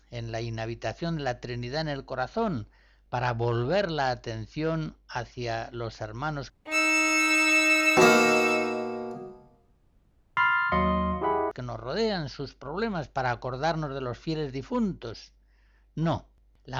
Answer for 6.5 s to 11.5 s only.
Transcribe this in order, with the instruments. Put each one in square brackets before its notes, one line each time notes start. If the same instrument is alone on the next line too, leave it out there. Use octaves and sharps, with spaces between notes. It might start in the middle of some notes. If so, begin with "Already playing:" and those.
[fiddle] D#4 E6
[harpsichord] B2 A#3
[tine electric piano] B5 C6 D#6 F6 A6 C7
D#2 F#3 D#5 F5 C6 C#7
E4 G4 G#4 D#5 F#5 B5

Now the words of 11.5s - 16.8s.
que nos rodean, sus problemas, para acordarnos de los fieles difuntos. No, la